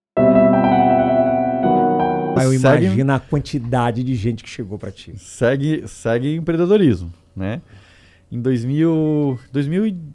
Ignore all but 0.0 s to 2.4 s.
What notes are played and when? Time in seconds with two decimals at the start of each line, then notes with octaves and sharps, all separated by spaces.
0.17 B2 G3 C4 E5
0.35 E5
0.53 G5
0.64 G5
0.72 F#5
0.90 E5
0.99 F#5
1.08 E5
1.26 F#5
1.63 D#3 F#3 B3 F#5
2.00 G5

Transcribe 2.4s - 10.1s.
Mas eu segue... imagino a quantidade de gente que chegou para ti. Segue, segue empreendedorismo, né? Em 2000, 2000